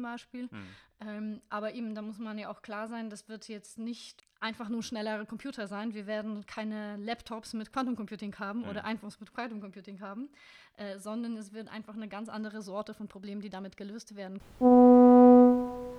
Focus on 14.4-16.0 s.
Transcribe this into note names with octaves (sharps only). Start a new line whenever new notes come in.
B3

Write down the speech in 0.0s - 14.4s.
Beispiel. Hm. Ähm, aber eben, da muss man ja auch klar sein, das wird jetzt nicht einfach nur schnellere Computer sein. Wir werden keine Laptops mit Quantum Computing haben hm. oder iPhones mit Quantum Computing haben, äh, sondern es wird einfach eine ganz andere Sorte von Problemen, die damit gelöst werden